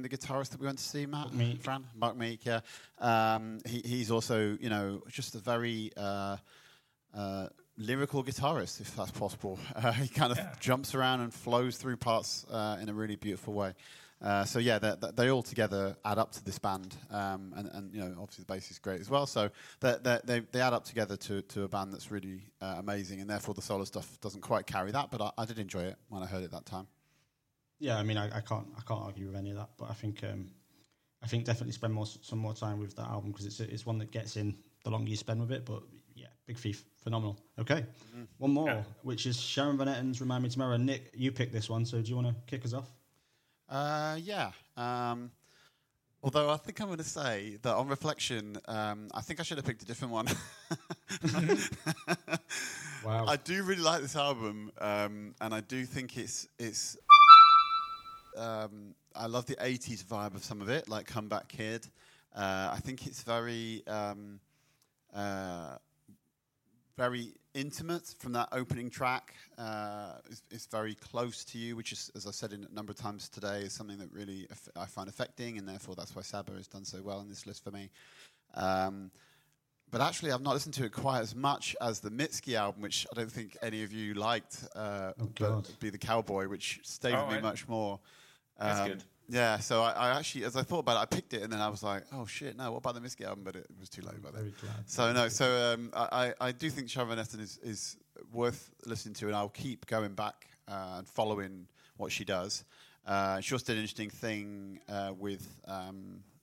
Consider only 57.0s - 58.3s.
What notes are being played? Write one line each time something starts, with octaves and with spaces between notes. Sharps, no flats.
D6
E6